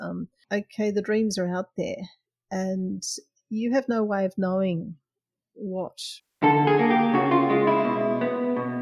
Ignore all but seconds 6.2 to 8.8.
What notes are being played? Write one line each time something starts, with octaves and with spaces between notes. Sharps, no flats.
D3 A4
G#4
A#3
G4
C#3 F#4
F4
G#3 F4
E4
B2
B3
B2